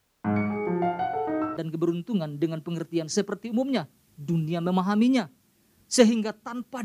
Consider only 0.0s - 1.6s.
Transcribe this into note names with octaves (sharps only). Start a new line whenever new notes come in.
G#2
C#7
G#4
F3
F5
F#5
A4
D#4
E6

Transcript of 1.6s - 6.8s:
dan keberuntungan dengan pengertian seperti umumnya. Dunia memahaminya. Sehingga tanpa